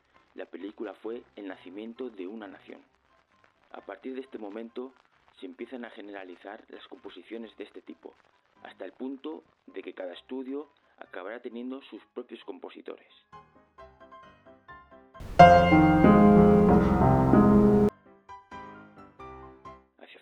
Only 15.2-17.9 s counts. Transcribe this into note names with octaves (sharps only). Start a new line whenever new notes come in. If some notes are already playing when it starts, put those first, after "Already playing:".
F2 C5 F5
D#3
G#3
F2
C2
C3
G#3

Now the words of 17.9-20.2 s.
Hacia